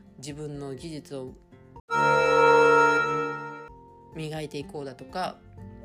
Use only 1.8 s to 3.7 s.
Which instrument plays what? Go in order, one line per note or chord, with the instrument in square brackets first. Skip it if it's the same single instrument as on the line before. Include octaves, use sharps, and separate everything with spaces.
[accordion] D2 A#4 E6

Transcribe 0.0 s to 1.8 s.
自分の技術を